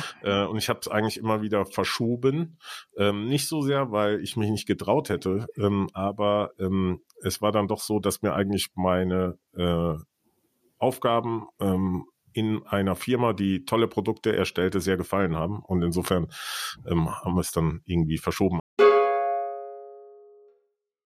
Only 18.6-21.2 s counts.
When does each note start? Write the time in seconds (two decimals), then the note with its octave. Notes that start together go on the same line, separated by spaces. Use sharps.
18.79 G#4 B4 C#5 F5